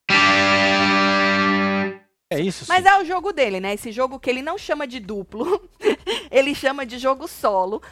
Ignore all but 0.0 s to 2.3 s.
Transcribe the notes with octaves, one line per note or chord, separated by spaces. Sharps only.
G3 D4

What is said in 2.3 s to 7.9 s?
É isso, Mas sim. é o jogo dele, né? Esse jogo que ele não chama de duplo. ele chama de jogo solo.